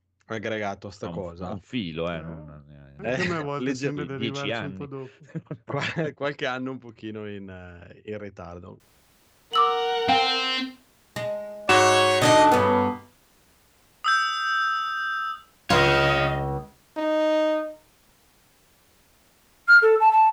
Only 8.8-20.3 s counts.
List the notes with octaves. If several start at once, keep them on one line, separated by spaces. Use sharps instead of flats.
A#4 F#5 D6 E6 F#7
C4 F5 G5
G#3
G#2 F#4 C#5 E7
D3 D4 D#4 D#5
G2 B3 C#4
D#6 E6 G6
C#2 F4 C#5 D#5 F5 D#6
D#4
F6
A4
A5
A5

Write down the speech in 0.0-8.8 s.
aggregato a sta Un- cosa. Un filo, eh, non- a me a volte sembra arrivarci un po' dopo. Qua- qualche anno un pochino in, eh, in ritardo.